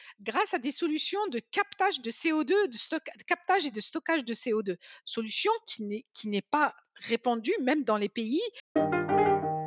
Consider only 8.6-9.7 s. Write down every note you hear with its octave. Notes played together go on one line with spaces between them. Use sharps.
G2 D#3 D#4
F4
G2 D#3 G4
G#4
G4
D#3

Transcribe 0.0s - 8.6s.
grâce à des solutions de captage de CO2, de, captage et de stockage de CO2, solution qui n'est pas répandue même dans les pays